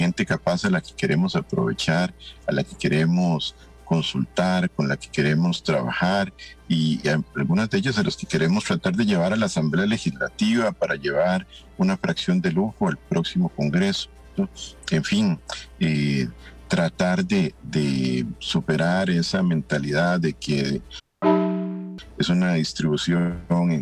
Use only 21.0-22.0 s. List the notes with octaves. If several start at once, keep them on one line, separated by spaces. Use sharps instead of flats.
F#3 D#4 G4 E5 A5 B5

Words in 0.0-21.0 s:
gente capaz a la que queremos aprovechar, a la que queremos consultar, con la que queremos trabajar y algunas de ellas a las que queremos tratar de llevar a la Asamblea Legislativa para llevar una fracción de lujo al próximo Congreso. En fin, eh, tratar de, superar esa mentalidad de que